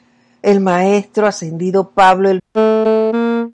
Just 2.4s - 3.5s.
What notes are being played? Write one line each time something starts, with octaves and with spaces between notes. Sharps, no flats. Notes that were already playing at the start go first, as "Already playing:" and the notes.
A3
A3
A#3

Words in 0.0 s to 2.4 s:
el maestro ascendido Pablo el